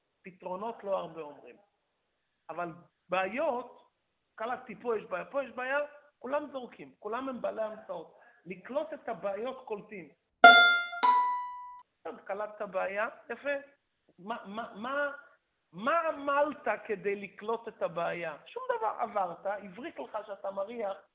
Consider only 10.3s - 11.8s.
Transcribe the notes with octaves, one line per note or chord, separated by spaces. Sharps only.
F5
B5